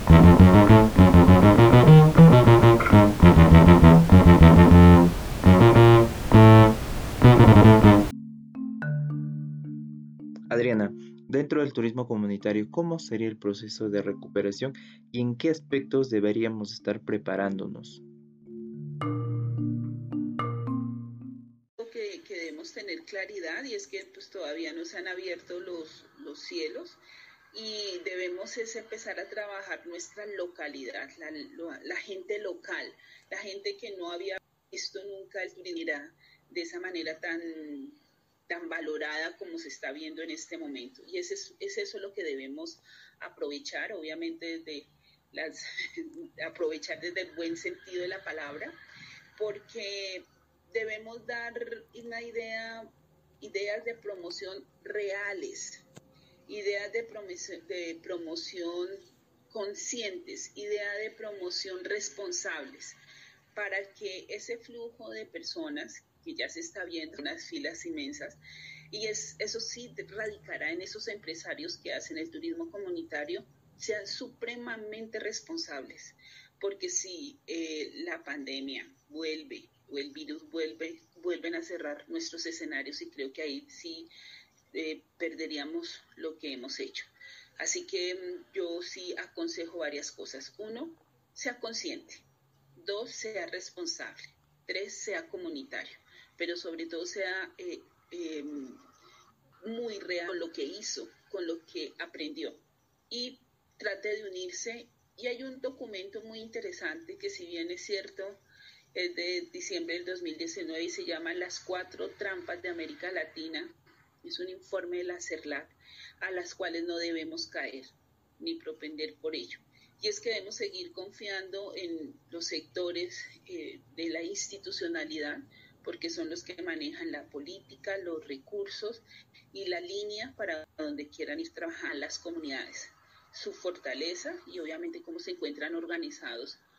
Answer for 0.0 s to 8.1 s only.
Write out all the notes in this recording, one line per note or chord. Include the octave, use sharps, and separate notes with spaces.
E2
F2
F#2
G#2
A2
F#2
F2
F#2
G#2
A#2
B2
D#3
E3
B2
A#2
A#2
G#2
F2
E2
E2
F2
E2
F#2
F2
E2
F2
F2
F#2
A#2
A#2
A2
B2
A#2
A2
G#2
A2
G#2